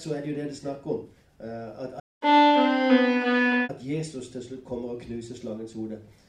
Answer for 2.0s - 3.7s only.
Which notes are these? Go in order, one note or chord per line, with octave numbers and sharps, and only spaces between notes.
D4
C4
B3
B3